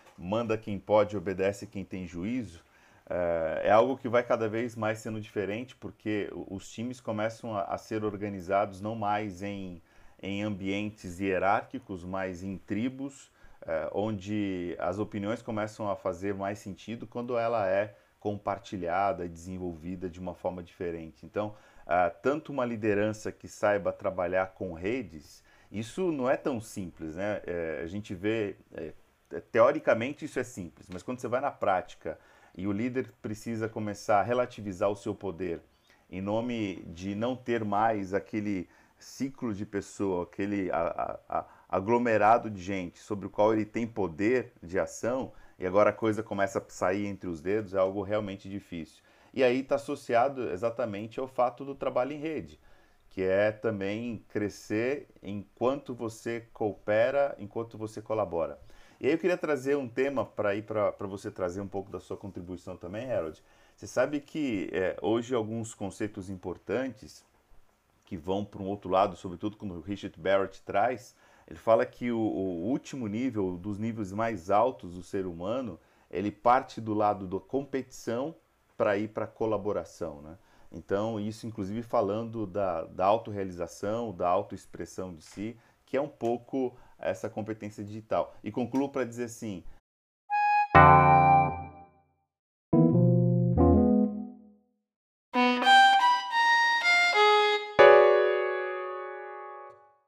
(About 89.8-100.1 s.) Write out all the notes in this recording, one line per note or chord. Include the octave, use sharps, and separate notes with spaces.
G#5
F2 D3 F#4 G5
D#3 E3 A#3 B3 E4
B2 F3
E2 B3 C#4 F4
G#3 B3
B3
G5
B5
A#5
F5
G#4
F#4 G#4 B4 C#5 D5 F#6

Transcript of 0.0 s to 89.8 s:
Manda quem pode, obedece quem tem juízo. Uh, é algo que vai cada vez mais sendo diferente porque os times começam a, a ser organizados não mais em em ambientes hierárquicos, mas em tribos, eh, onde as opiniões começam a fazer mais sentido quando ela é compartilhada e desenvolvida de uma forma diferente. Então, ah, tanto uma liderança que saiba trabalhar com redes, isso não é tão simples, né? Eh, a gente vê, eh, teoricamente isso é simples, mas quando você vai na prática e o líder precisa começar a relativizar o seu poder em nome de não ter mais aquele ciclo de pessoa, aquele a, a, a, aglomerado de gente sobre o qual ele tem poder de ação, e agora a coisa começa a sair entre os dedos, é algo realmente difícil. E aí está associado exatamente ao fato do trabalho em rede, que é também crescer enquanto você coopera, enquanto você colabora. E aí eu queria trazer um tema para ir para você trazer um pouco da sua contribuição também, Harold. Você sabe que é, hoje alguns conceitos importantes que vão para um outro lado, sobretudo quando o Richard Barrett traz, ele fala que o, o, último nível, dos níveis mais altos do ser humano, ele parte do lado da competição para ir para a colaboração, né? Então, isso inclusive falando da, da autorrealização, da autoexpressão de si, que é um pouco essa competência digital. E concluo para dizer assim,